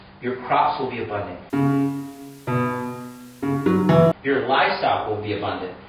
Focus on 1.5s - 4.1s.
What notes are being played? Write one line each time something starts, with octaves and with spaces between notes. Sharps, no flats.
C#3
B2
C#3
F#3
E3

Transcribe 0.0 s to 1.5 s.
Your crops will be abundant.